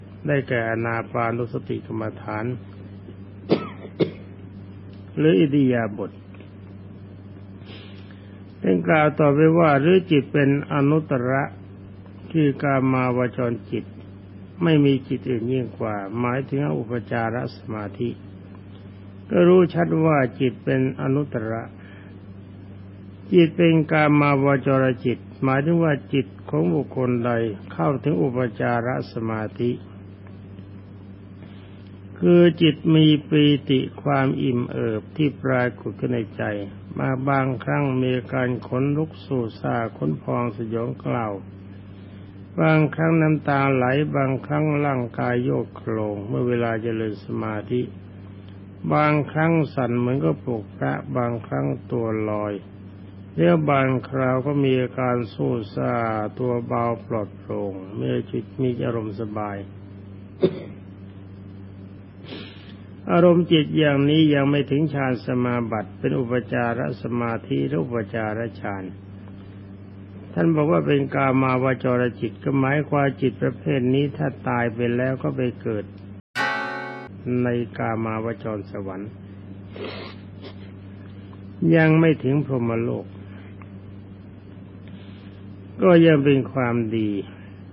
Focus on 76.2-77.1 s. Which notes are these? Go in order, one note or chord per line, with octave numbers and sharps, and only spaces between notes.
C3 A3 C#4 F#4 G4 F#5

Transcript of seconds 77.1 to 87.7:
ในกามาวจรสวรรค์ยังไม่ถึงพรหมโลกก็ยังเป็นความดี